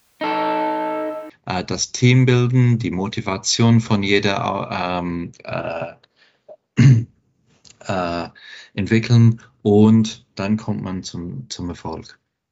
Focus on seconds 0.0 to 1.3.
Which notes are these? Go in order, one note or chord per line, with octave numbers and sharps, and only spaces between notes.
D#4 A4